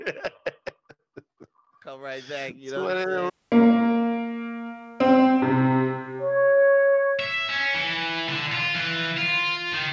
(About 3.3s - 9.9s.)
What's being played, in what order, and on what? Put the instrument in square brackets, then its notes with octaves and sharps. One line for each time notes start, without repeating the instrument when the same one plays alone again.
[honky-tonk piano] A#3
C4
C3
[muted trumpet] C#5
[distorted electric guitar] E5
C#4
E3
D3
F4
E3
F4
D#3